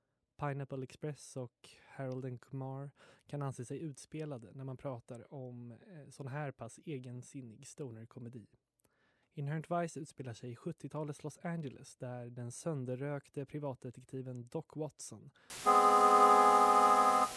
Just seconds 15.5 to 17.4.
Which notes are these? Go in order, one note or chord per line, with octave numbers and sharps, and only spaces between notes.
G#3 B3 C4 G#4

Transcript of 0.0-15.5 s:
Pineapple Express och Harold and Kumar kan anse sig utspelade när man pratar om eh, sån här pass egensinnig stoner-komedi. Inherent Vice utspelar sig i 70-talets Los Angeles där den sönderrökte privatdetektiven Doc Watson